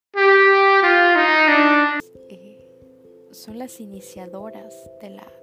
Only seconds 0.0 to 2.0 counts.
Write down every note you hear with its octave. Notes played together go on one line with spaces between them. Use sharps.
G4
F4
D#4
D4